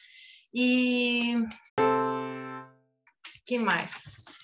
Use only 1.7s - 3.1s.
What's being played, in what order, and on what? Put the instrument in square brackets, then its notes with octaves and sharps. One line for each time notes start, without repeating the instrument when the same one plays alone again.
[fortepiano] C3 C4 A4